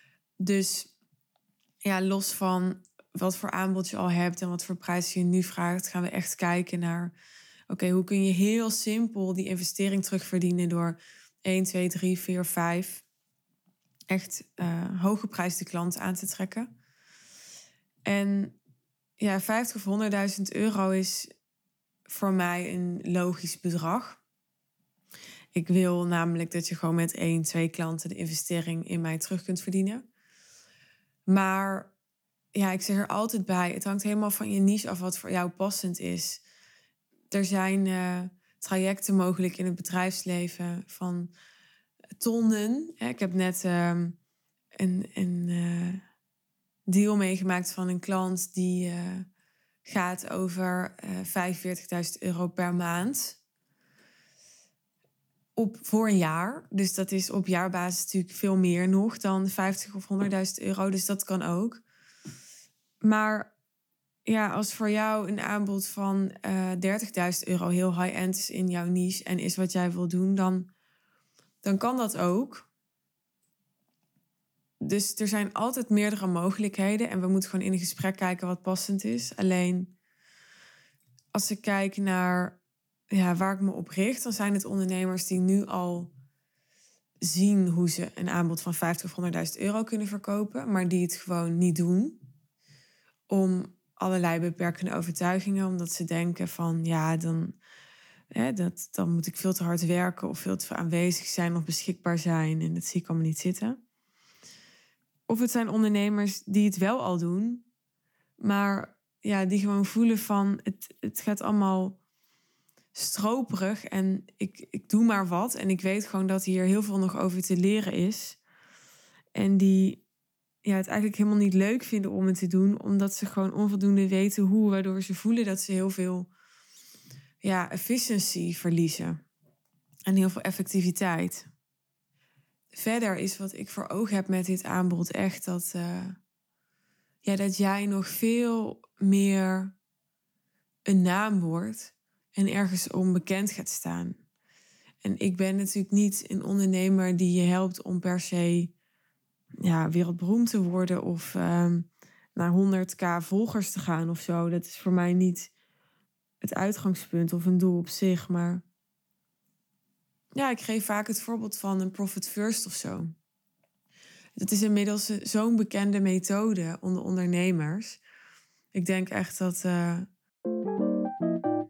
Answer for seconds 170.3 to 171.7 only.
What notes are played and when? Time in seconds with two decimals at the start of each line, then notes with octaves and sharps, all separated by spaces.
170.45 A3 F4 C5
170.64 G3 G4 A4 G#5
170.78 G3 A#3 D#4 C5 D5
171.05 G5
171.20 F3 A#3 E4 D#5
171.44 A2 D#4 F4 D5 G5